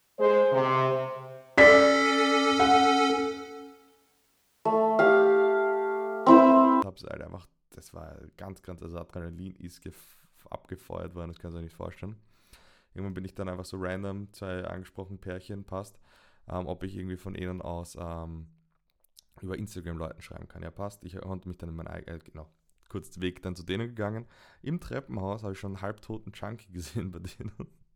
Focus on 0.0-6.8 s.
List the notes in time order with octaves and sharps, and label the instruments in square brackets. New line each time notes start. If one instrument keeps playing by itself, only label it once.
[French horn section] G#3 C5
C3
[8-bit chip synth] C#4 A4 [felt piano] D5 B6
[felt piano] F#5
[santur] A3
G4 F5
C4 E4 C5